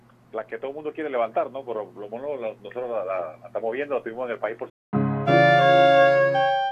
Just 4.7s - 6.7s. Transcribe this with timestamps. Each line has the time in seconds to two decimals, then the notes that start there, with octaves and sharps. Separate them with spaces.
4.93 G#2 C#3
5.27 C#3 E3 F4 D5 F5
5.63 C#5
6.34 G5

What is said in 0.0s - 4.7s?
la que todo el mundo quiere levantar, ¿no? Por lo menos nosotros la, la- la estamos viendo, la tuvimos en el país por